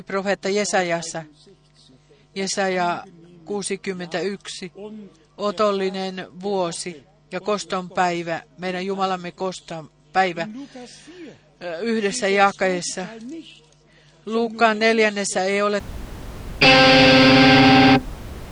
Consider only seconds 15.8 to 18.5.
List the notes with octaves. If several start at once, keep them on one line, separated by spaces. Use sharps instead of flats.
C#3 C4